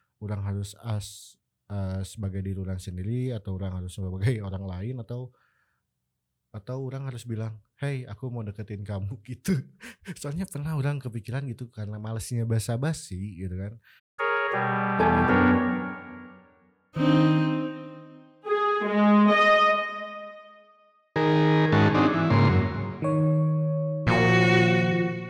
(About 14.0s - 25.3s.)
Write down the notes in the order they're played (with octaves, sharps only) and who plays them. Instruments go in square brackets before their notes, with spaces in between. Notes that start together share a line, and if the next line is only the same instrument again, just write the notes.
[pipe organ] G#4 A#4 C#5
B2 G3 G4
[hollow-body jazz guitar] E2 A4 G#5
[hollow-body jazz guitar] F#2 B3 [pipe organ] D4 A#4 C#5
[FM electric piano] D#3 D4 [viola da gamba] C4 D#4
[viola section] G#4
G#3
D#5
[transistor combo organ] D#3 G#4 A#4
G#2 D#3 G#3 C#4 F#4 A5
C4 D4 D#4 F#4 G#4
E3
G#2 C#3 A#3 C6
F#2
[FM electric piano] D#3 C#5
[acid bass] A#2 [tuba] F3 [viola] F#4